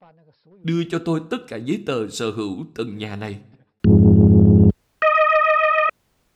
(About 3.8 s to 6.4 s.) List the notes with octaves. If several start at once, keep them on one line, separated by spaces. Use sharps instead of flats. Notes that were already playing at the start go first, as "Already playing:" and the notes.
F2 G#2
D#5